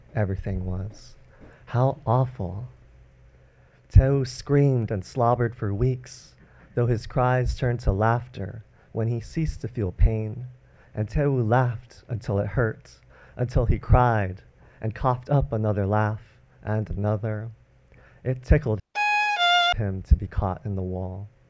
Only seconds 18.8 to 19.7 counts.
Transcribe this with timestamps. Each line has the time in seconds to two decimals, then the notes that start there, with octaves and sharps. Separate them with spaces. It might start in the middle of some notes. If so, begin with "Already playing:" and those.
18.96 G#5
19.38 F5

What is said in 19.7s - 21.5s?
him to be caught in the wall,